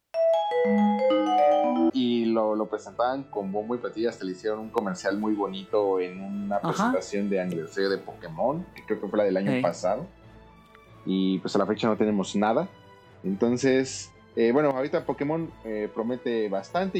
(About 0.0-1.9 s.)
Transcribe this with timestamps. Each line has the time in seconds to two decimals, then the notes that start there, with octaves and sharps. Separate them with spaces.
0.14 E5
0.34 G#5
0.51 B4
0.65 G#3
0.78 G#5
0.99 C5
1.10 D#4
1.26 F#5
1.38 D5
1.52 G5
1.64 B3
1.76 E4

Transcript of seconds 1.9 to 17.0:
Y lo, lo presentaban con bombo y platillo. Hasta le hicieron un comercial muy bonito en una Ajá. presentación de aniversario de Pokémon, que creo que fue la del año Hey. pasado. Y pues a la fecha no tenemos nada. Entonces, eh, bueno, ahorita Pokémon eh, promete bastante.